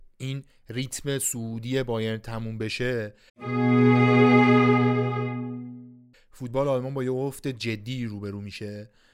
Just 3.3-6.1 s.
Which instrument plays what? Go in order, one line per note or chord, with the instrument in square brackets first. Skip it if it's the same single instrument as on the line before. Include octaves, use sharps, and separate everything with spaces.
[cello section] B2 G#4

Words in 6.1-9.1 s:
فوتبال آلمان با یه افت جدی روبرو میشه